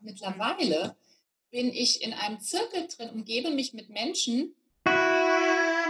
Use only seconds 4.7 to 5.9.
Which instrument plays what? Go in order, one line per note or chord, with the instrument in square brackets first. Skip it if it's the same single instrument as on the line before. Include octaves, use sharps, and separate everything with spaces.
[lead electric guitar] E4 [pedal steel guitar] F#4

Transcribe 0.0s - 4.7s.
Mittlerweile bin ich in einem Zirkel drin, umgebe mich mit Menschen,